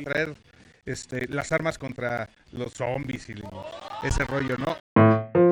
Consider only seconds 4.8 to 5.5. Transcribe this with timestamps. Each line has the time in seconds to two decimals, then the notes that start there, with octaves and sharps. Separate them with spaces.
4.96 A2
5.35 F3